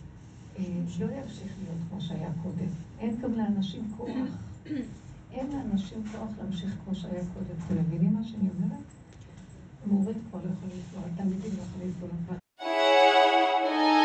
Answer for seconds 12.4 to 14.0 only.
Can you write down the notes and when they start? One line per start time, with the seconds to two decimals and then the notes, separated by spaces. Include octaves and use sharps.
12.61 E4 G#4 C#5 F#5
13.66 D#4 A4 D#5 G#5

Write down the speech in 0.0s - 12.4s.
לא ימשיך להיות כמו שהיה קודם. אין גם לאנשים כוח. אין לאנשים כוח להמשיך כמו שהיה קודם. אתם מבינים מה שאני אומרת? מורים כבר לא יכולים לסבול, התלמידים לא יכולים לסבול,